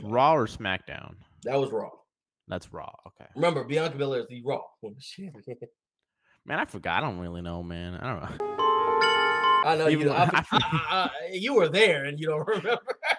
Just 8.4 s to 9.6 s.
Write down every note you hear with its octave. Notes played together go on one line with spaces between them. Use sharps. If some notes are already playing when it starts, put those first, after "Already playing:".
Already playing: G#4
A4 C6
A#4
A4
F6 A6 C#7 F#7
G#4
C6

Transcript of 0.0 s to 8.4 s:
Raw or SmackDown. That was Raw. That's Raw. Okay, Remember, Bianca Belair is the Raw Women's Champion. Man. I forgot. I don't really know, man. I don't know.